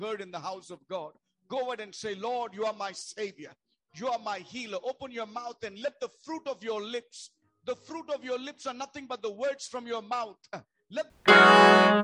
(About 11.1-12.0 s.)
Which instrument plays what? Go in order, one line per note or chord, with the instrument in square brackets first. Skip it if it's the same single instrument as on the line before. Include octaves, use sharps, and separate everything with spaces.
[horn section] E3 B3 F#4 [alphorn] F#3 [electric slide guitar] G#3 [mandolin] G#4 C#6 F6